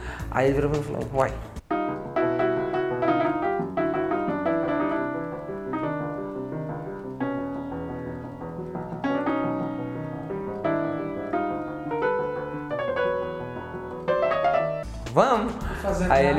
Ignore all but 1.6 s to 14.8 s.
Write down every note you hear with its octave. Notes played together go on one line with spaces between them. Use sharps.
G3 D#4 F4
C#2
C#2
E4 F#4
B2
G3 E4 F#4
C#2
C#2 E4 F#4
B2
E4
D3 D#4 F4
E4
G1 D#4 F4
G3 F4 G4
F#2
D3 E4 F#4
G1 E4 F#4
G3 D#4 F4
F#2 D4
E3 D4 E4
D2
D4 E4
G3 D#4
D4 E4
C3
E3
D2
G3
C3
D#4
D#3 D4
C#2
G3
C3
D#3
C#2
G3
C3
B2 C#4
E1
E1
E2
B2
E1
E1
E2
F#3
B1
B1
C#4
B2
D4
F#3 C#4 D#4
B1
B1
B2
D#3
A1
G3
G#2
D#3 D4 E4
A1
G3
G#2
G3 D#4 F4
D2
D2
D3
A#4
G3 A4 B4
D2
D2
D3
B2 D5
C#5
E1 C5
B4 C#5
F#3
E2
B2
E1
F#3
E2
F#3 C5 D5
D#2 E5
C#5 D#5
D#2 F5
D5 E5
D#3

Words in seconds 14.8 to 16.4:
vamos. Aí nada.